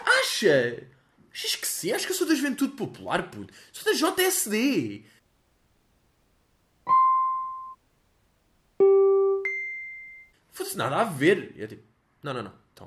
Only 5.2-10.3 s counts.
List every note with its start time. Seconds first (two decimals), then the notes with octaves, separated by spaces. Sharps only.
6.87 B5 C6
8.80 G4
9.45 C7